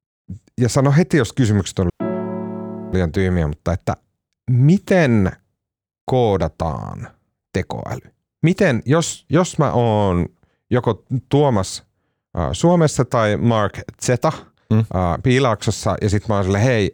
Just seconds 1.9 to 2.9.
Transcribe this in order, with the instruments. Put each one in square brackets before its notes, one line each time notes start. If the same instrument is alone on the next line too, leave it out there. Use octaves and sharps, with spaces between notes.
[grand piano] A2 F#3 C#4 E4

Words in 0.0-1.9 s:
ja sano heti, jos kysymykset on